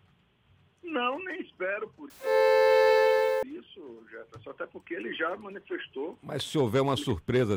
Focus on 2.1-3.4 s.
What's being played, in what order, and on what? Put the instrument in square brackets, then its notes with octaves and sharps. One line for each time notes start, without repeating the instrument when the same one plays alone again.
[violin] A4 C5